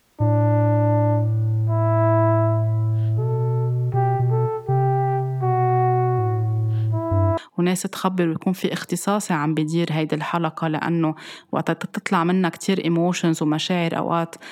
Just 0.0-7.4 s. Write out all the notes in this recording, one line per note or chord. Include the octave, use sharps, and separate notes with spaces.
A2 D4
E4
B2 A4
B2 G4
B2
A4
C3 G4
B2 F#4
A2
E4
G2